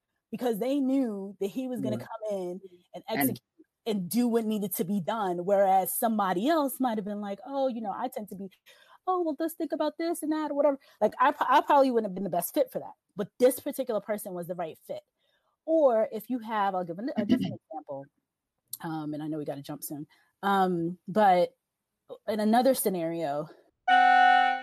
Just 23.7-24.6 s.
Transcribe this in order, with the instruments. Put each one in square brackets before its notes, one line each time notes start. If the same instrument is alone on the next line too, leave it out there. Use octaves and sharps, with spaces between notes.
[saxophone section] C4 F#5